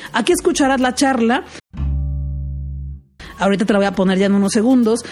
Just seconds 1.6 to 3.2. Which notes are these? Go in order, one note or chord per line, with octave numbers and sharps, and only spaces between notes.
C#2 G3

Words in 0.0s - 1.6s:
Aquí escucharás la charla.